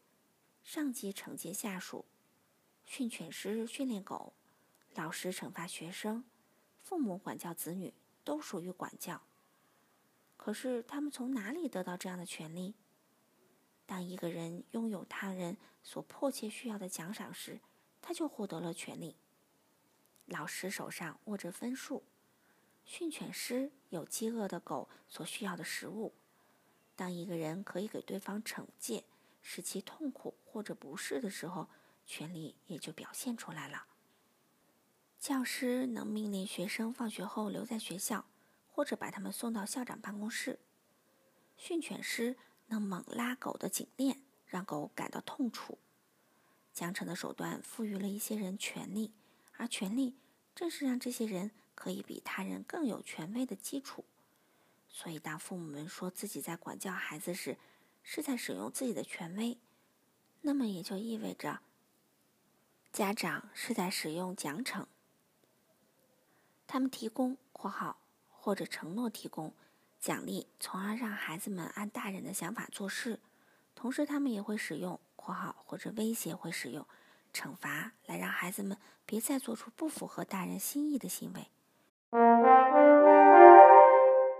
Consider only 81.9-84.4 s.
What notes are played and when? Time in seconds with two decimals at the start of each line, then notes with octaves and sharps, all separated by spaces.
82.13 A#3
82.42 C4
82.72 D4
83.01 D4 G4 D5 G5 A#5
83.31 F4
83.60 C5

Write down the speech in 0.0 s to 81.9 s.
上级惩戒下属，训犬师训练狗，老师惩罚学生，父母管教子女，都属于管教。可是，他们从哪里得到这样的权利？当一个人拥有他人所迫切需要的奖赏时，他就获得了权利。老师手上握着分数，训犬师有饥饿的狗所需要的食物。当一个人可以给对方惩戒，使其痛苦或者不适的时候，权利也就表现出来了。教师能命令学生放学后留在学校。或者把他们送到校长办公室。训犬师能猛拉狗的颈链，让狗感到痛楚。奖惩的手段赋予了一些人权利，而权力正是让这些人可以比他人更有权威的基础。所以，当父母们说自己在管教孩子时，是在使用自己的权威，那么也就意味着家长是在使用奖惩。他们提供（括号）。或者承诺提供奖励，从而让孩子们按大人的想法做事。同时，他们也会使用（括号）或者威胁会使用惩罚来让孩子们别再做出不符合大人心意的行为。